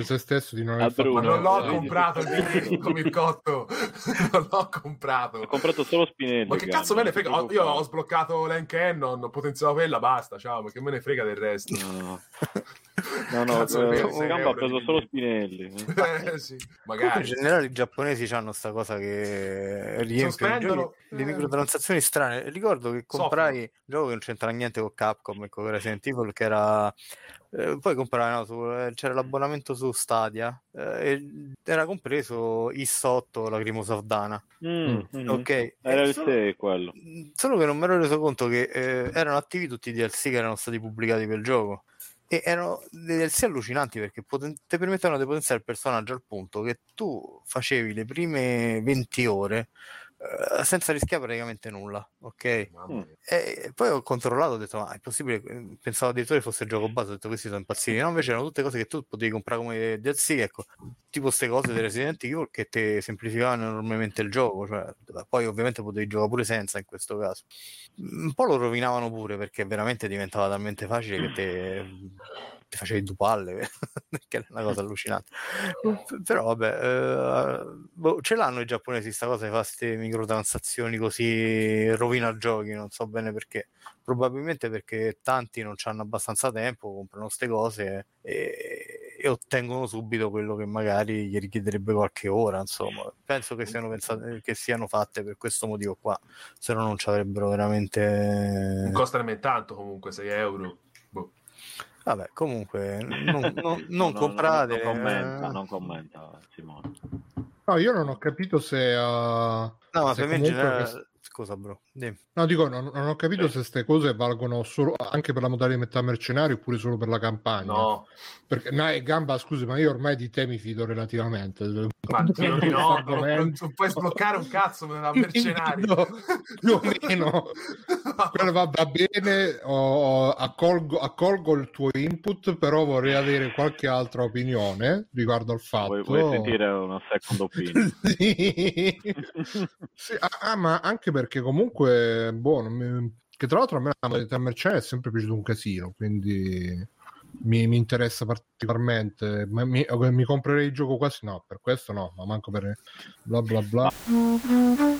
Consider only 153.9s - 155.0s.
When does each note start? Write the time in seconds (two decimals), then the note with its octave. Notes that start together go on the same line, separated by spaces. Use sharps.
154.07 A#3
154.43 C#4
154.47 B3
154.77 D4